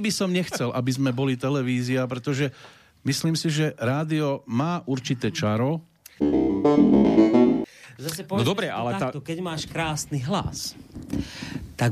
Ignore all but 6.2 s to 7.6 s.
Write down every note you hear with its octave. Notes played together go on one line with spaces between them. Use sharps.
D2
C2
G2
D3
E1
C#2
A1
A2
B2
A1